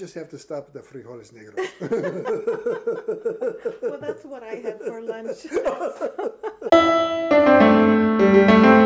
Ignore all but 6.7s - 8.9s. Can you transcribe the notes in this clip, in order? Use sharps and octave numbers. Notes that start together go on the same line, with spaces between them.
E4
D4
C4
A3
G3
G3
A3
C4